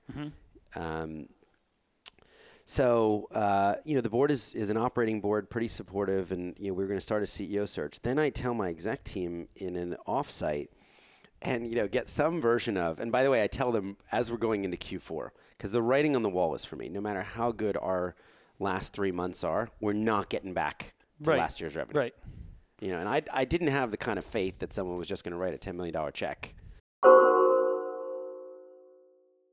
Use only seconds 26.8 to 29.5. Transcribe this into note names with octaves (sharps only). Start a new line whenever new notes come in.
D#4 F#4 A#4 C5 F#5 C#6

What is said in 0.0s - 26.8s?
Mm-hmm. Um, so, uh, you know, the board is, is an operating board, pretty supportive, and, you know, we are going to start a CEO search. Then I tell my exec team in an offsite and, you know, get some version of, and by the way, I tell them as we're going into Q4, because the writing on the wall is for me. No matter how good our last three months are, we're not getting back to Right. last year's revenue. right. You know, and I, I didn't have the kind of faith that someone was just going to write a $10 million check.